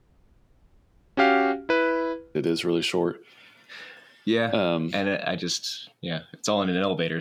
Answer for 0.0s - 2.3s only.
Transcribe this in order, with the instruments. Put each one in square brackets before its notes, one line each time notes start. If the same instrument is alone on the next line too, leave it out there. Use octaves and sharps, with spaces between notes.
[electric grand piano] C#4 F#4 G4 F5
E4 B4